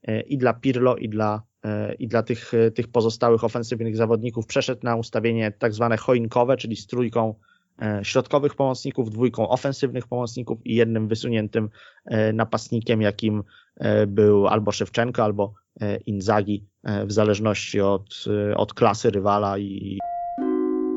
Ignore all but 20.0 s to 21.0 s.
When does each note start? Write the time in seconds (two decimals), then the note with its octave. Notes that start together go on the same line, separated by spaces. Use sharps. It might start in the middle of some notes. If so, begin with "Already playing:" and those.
Already playing: F5
20.38 C4 D#4 F#4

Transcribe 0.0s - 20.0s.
i dla Pirlo, i dla, i dla tych, tych pozostałych ofensywnych zawodników. Przeszedł na ustawienie tak zwane choinkowe, czyli z trójką środkowych pomocników, dwójką ofensywnych pomocników i jednym wysuniętym napastnikiem, jakim E, był albo Szewczenko, albo e, Inzagi, e, w zależności od, od klasy rywala i,